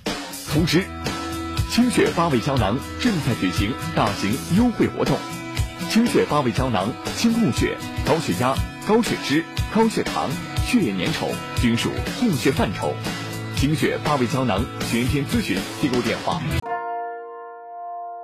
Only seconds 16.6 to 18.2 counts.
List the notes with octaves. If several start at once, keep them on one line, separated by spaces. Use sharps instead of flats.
F4 A#4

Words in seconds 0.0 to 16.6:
同时，清血八味胶囊正在举行大型优惠活动。清血八味胶囊，清供血、高血压、高血脂、高血糖、血液粘稠均属供血范畴。精血八味胶囊全天咨询订购电话：